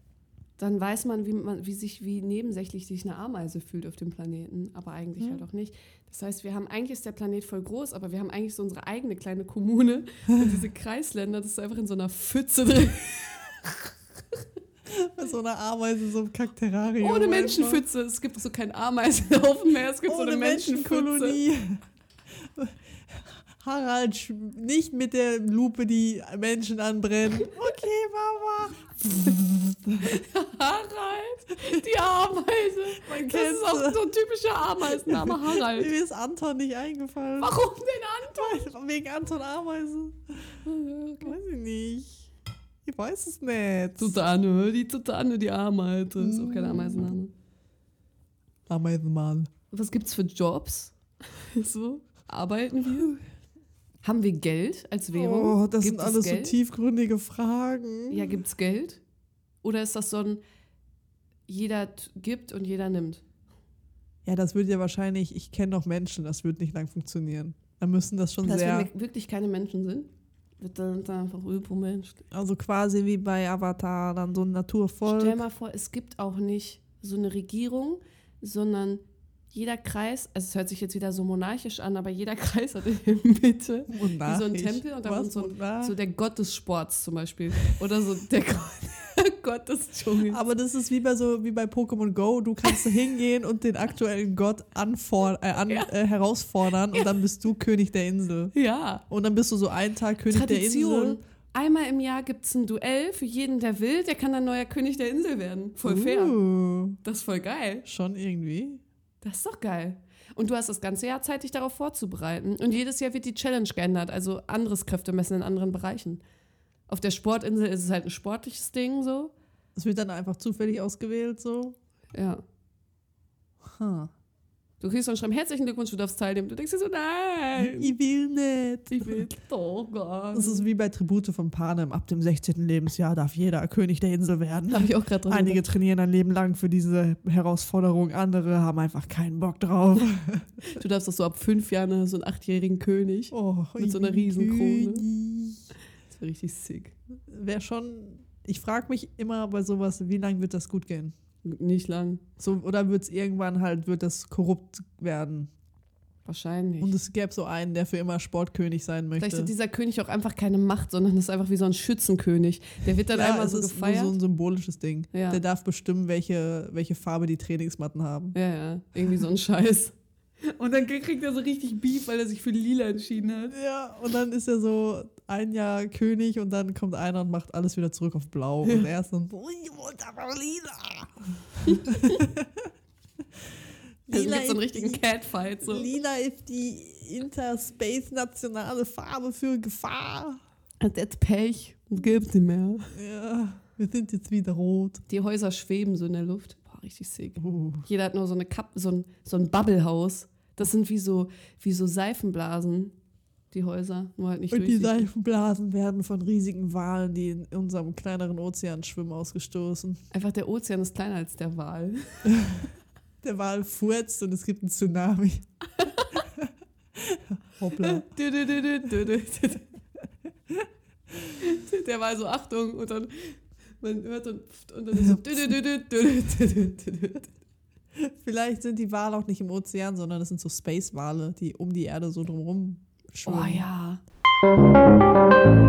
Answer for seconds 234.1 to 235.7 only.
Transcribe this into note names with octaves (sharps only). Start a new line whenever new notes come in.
C6
G3
C#2
C#4
G#2
G4
G3
C5
A1